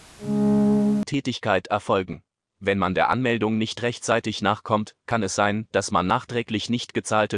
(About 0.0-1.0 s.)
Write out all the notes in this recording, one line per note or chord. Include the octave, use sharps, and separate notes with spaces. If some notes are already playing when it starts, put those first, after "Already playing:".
C#3 G#3